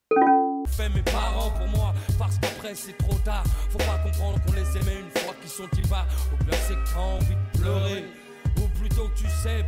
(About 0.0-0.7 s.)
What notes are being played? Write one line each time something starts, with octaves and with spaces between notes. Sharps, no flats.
A4
C#4
F4
C#4